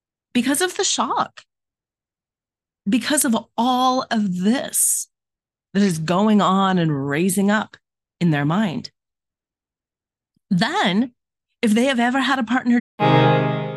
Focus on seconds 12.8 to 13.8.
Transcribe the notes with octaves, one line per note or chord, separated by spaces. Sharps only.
C3 D#3 G#3